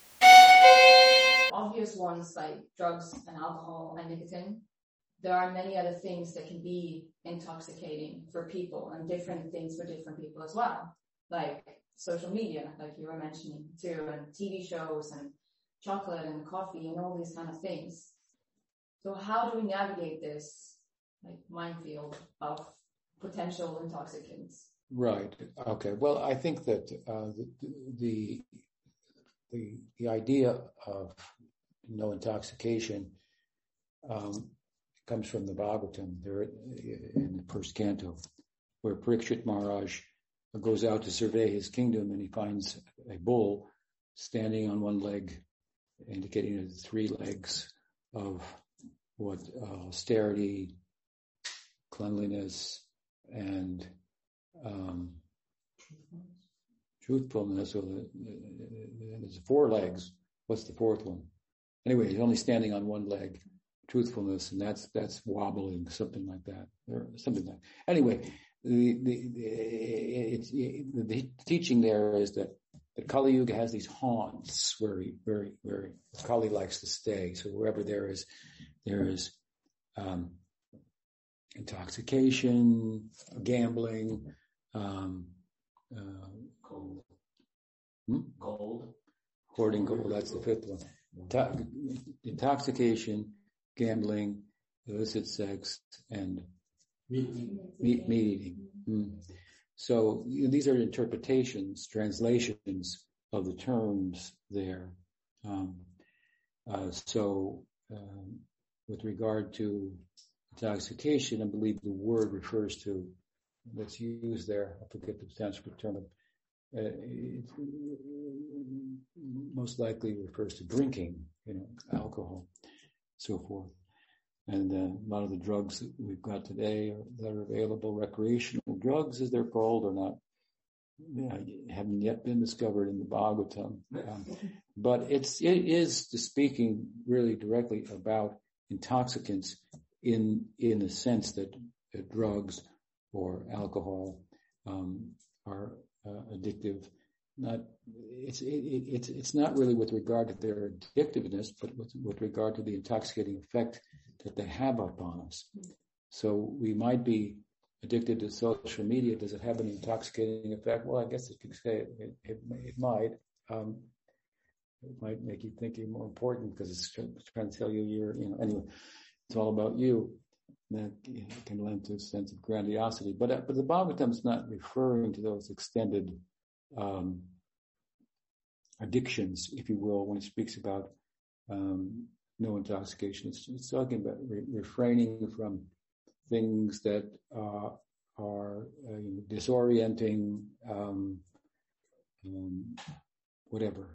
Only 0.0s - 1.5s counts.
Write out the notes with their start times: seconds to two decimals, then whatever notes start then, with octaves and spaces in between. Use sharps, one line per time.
0.22 F#5
0.62 C5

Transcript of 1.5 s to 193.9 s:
obvious ones like drugs and alcohol and nicotine, there are many other things that can be intoxicating for people and different things for different people as well. Like social media, like you were mentioning too, and TV shows and chocolate and coffee and all these kind of things. So how do we navigate this like minefield of potential intoxicants? Right. Okay. Well, I think that uh, the, the the idea of no intoxication um, comes from the Bhagavatam there in the first canto, where Parikshit Maharaj goes out to survey his kingdom and he finds a bull standing on one leg, indicating the three legs of what uh, austerity, cleanliness, and um, truthfulness. So the, there's four legs. What's the fourth one? Anyway, he's only standing on one leg. Truthfulness, and that's that's wobbling, something like that, or something like. Anyway, the the the, the teaching there is that that Kali Yuga has these haunts where he, he, where Kali likes to stay. So wherever there is there is um, intoxication, gambling, um, uh, Gold. hmm? Gold. hoarding gold. That's the fifth one. Intox- Intoxication, gambling, illicit sex, and Meat. meat, meat eating. Mm. So you know, these are interpretations, translations of the terms there. Um, uh, so um, with regard to intoxication, I believe the word refers to that's used there. I forget the Sanskrit term. Uh, it most likely refers to drinking, you know, alcohol, so forth. And uh, a lot of the drugs that we've got today are, that are available, recreational drugs, as they're called, are not, haven't yet been discovered in the Bhagavatam. Um, but it's it is speaking really directly about intoxicants in in the sense that, drugs or alcohol um, are uh, addictive. Not it's it, it's it's not really with regard to their addictiveness, but with, with regard to the intoxicating effect that they have upon us. So we might be addicted to social media. Does it have an intoxicating effect? Well, I guess it could say it, it, it, it might. Um, it might make you think you're more important because it's trying to tell you you're, you know, anyway, it's all about you. That can lend to a sense of grandiosity. But, uh, but the Bhagavatam is not referring to those extended, um, addictions, if you will, when it speaks about, um, no intoxication. It's, it's talking about re- refraining from things that, uh, are uh, you know, disorienting, um, um, whatever,